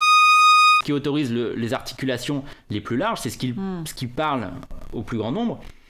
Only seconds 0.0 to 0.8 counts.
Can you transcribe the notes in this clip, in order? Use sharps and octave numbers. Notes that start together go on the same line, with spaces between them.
D#6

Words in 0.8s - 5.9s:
qui autorise les articulations les plus larges, c'est ce qui, hmm. ce qui parle au plus grand nombre.